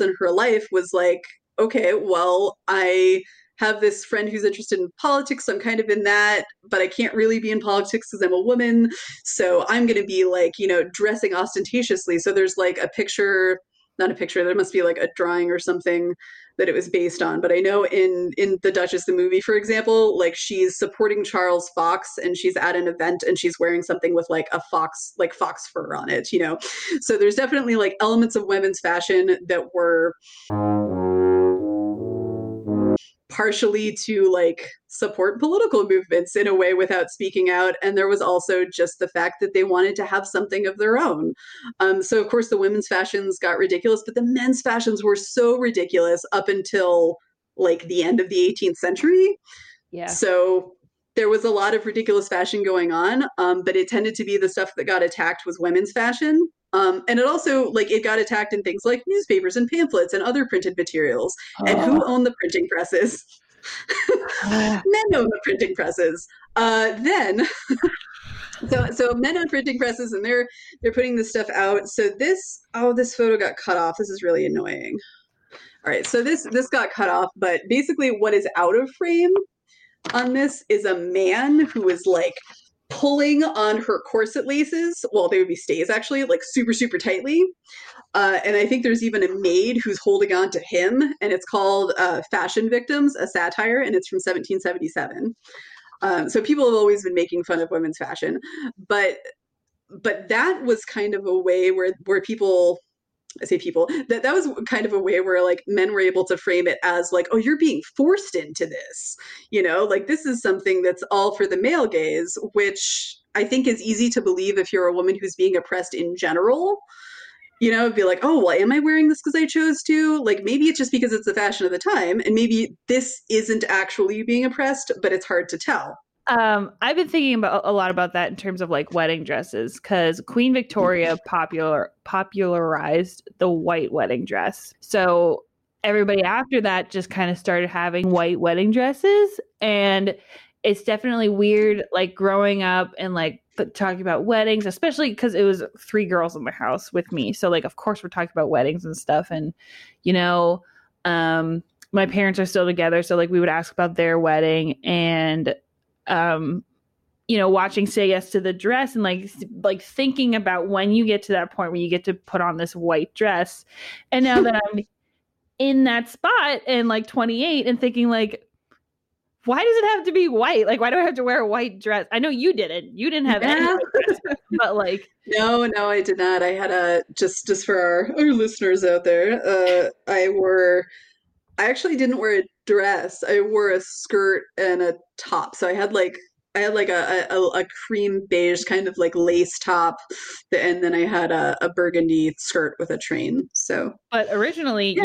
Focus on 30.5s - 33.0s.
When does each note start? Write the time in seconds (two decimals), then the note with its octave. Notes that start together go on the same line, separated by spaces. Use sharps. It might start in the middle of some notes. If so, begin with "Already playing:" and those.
Already playing: G#2
30.87 F#2
31.58 G#2
31.94 F#2 A2
32.65 G#2 B2